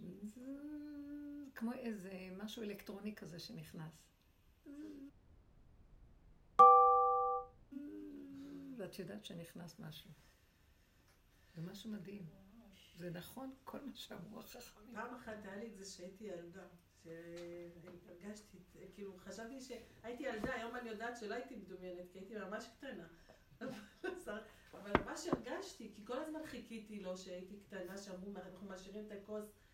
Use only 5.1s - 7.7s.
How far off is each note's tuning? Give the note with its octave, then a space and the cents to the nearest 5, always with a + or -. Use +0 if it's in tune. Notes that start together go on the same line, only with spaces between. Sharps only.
B4 +0 G5 +0 D6 +0